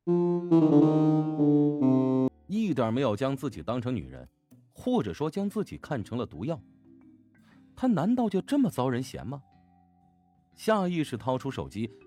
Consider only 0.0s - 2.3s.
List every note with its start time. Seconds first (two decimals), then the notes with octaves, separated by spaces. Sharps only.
0.08 F3
0.51 E3
0.61 D#3
0.71 D3
0.81 D#3
1.38 D3
1.81 C3